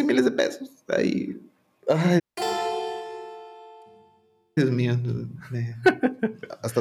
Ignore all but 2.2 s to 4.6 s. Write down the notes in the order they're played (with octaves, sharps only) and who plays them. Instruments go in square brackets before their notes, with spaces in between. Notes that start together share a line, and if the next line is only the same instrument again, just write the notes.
[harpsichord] F4 A4 [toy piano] F#4 F#5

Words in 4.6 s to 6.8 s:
Dios mío. hasta